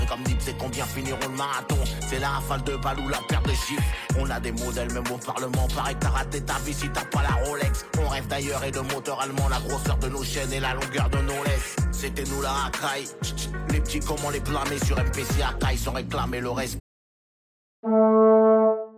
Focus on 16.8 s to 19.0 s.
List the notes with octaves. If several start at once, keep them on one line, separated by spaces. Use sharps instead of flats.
A3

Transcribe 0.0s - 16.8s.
Et comme dit, c'est combien finiront le marathon? C'est la rafale de balles ou la perte de chiffres. On a des modèles, même au Parlement. Pareil, t'as raté ta vie si t'as pas la Rolex. On rêve d'ailleurs et de moteur allemand. La grosseur de nos chaînes et la longueur de nos laisses. C'était nous la racaille. Les petits, comment les blâmer sur MPC à taille sans réclamer le reste.